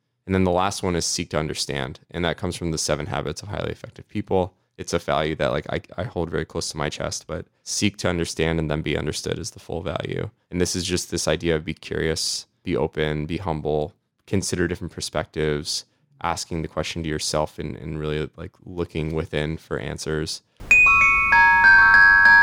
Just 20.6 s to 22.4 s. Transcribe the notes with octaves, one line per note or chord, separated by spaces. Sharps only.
D#7
C#6 E6
C#7
A#5 G#6
G6
C#6 E6
G#6
A#5 G#6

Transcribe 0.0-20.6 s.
And then the last one is seek to understand and that comes from the seven habits of highly effective people it's a value that like I, I hold very close to my chest but seek to understand and then be understood is the full value. And this is just this idea of be curious be open be humble consider different perspectives asking the question to yourself and, and really like looking within for answers.